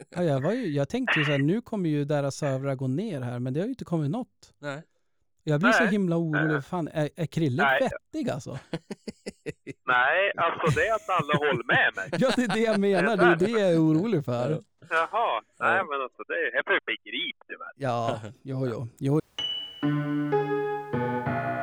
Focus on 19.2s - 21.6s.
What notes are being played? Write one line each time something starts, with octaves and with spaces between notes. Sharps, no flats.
F#7
D3
G#4
B2
B1